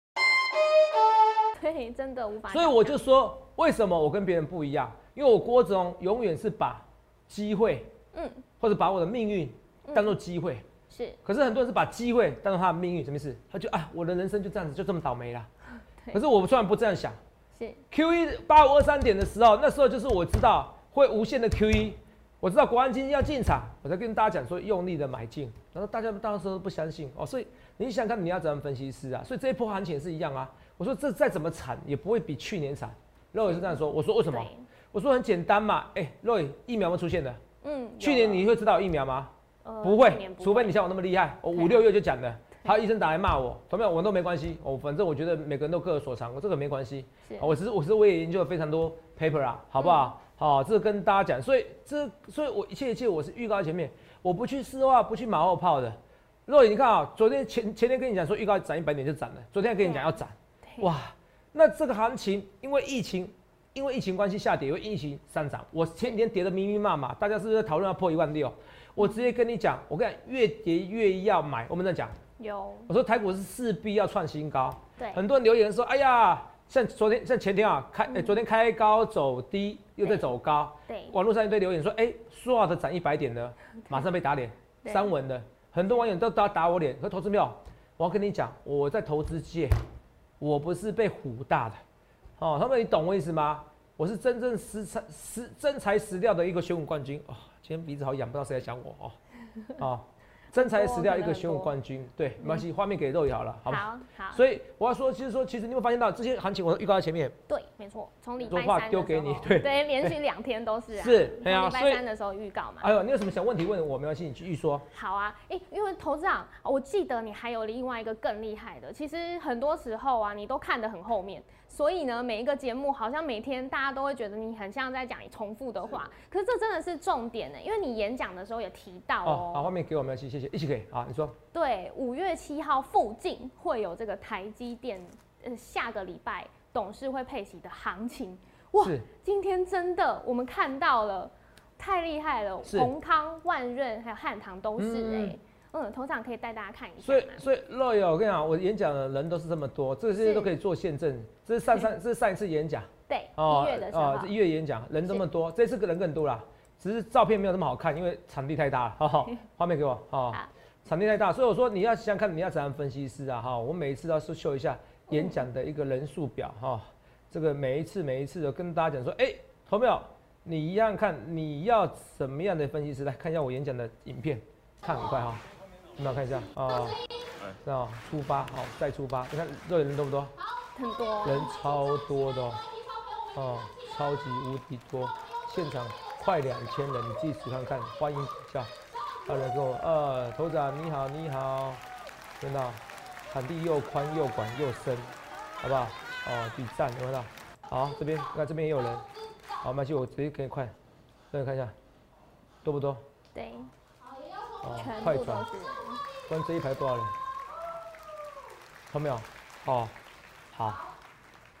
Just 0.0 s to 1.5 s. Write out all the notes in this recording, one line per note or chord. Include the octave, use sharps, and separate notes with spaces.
C6
D#5
A4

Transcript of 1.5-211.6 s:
对，真的无法。所以我就说，为什么我跟别人不一样？因为我郭总永远是把机会，嗯，或者把我的命运当做机会。是，可是很多人是把机会当做他的命运，什么意思？他就啊，我的人生就这样子，就这么倒霉了。可是我虽然不这样想，是 Q 一八五二三点的时候，那时候就是我知道会无限的 Q E，我知道国安基金要进场，我才跟大家讲说用力的买进。然后大家当时都不相信哦，所以你想看你要怎样分析师啊？所以这一波行情也是一样啊。我说这再怎么惨也不会比去年惨。肉也是这样说，我说为什么？我说很简单嘛，哎，肉疫苗没出现的，嗯，去年你会知道疫苗吗？不会，除非你像我那么厉害。我五六月就讲的，还有医生打来骂我，同没我都没关系。我反正我觉得每个人都各有所长，我这个没关系。我其实我其实我也研究了非常多 paper 啊，好不好？好，这跟大家讲。所以这所以我一切一切我是预告在前面，我不去试话，不去马后炮的。若雨，你看啊，昨天前前天跟你讲说预告涨一百点就涨了，昨天跟你讲要涨，哇，那这个行情因为疫情，因为疫情关系下跌，因为疫情上涨，我前几天跌的密密麻麻，大家是不是在讨论要破一万六？我直接跟你讲，我跟你讲，越跌越要买。我们在讲，有。我说台股是势必要创新高。对。很多人留言说，哎呀，像昨天、像前天啊，开，哎，昨天开高走低，又在走高。对。网络上一堆留言说，哎，说好的涨一百点呢，马上被打脸。三文的很多网友都打打我脸，说投资没有。我要跟你讲，我在投资界，我不是被唬大的。哦，他们你懂我意思吗？我是真正实才实真材实料的一个选股冠军哦。今天鼻子好痒，不知道谁在想我哦，啊。真材实料一个选武冠军，对，没关系，画面给肉也好了，好好好。所以我要说，其实说，其实你会发现到这些行情，我都预告在前面。对，没错，从礼拜三丢给你，对对，连续两天都是。是，对啊。礼拜三的时候预告嘛。哎呦，你有什么想问题问我？没关系，你继续说。好啊，哎，因为投资长，我记得你还有另外一个更厉害的。其实很多时候啊，你都看得很后面，所以呢，每一个节目好像每天大家都会觉得你很像在讲重复的话。可是这真的是重点呢，因为你演讲的时候也提到哦。好，画面给我，没关系，谢谢谢，一起给啊，你说对，五月七号附近会有这个台积电，呃，下个礼拜董事会配息的行情。哇，今天真的我们看到了，太厉害了！是宏康、万润还有汉唐都是嗯哎、嗯，头场可以带大家看一下所以？所以乐友，我跟你讲，我演讲的人都是这么多，这些都可以做见证。这是上上 这是上一次演讲对，一月的时候，哦一月演讲人这么多，这次人更多啦，只是照片没有那么好看，因为场地太大了。好好， 画面给我哦好，场地太大，所以我说你要想想看你要怎样分析师啊哈，我每一次都要秀一下演讲的一个人数表哈，这个每一次每一次的跟大家讲说，哎，投票你一样看你要什么样的分析师，来看一下我演讲的影片，看很快哈，有没有看一下啊？这样出发好，再出发，你看这里人多不多？很多人超多的哦，哦，超级无敌多，现场快两千人，你自己数看看，欢迎一下，有人跟我，呃，头长你好你好，真的哦，场地又宽又广又深，好不好？哦，比赞有没有看到？好，这边那这边也有人，好，没关系，我直接给你快，让你看一下，多不多？对，哦全，快转，部都是人。关这一排多少人？看到没有？哦，好。